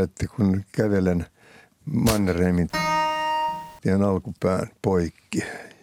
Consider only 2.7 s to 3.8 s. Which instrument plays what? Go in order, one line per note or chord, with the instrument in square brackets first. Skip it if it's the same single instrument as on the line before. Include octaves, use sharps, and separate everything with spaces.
[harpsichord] D#4 [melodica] A#5